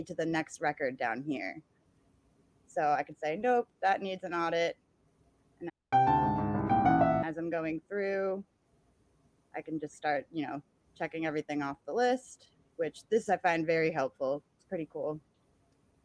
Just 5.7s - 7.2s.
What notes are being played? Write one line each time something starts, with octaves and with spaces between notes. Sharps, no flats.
C3 G5
D2 A5
G#2
G#2
C2
A#2 G5
A1 F#5
E5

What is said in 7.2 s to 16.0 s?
as I'm going through, I can just start, you know, checking everything off the list, which this I find very helpful. It's pretty cool.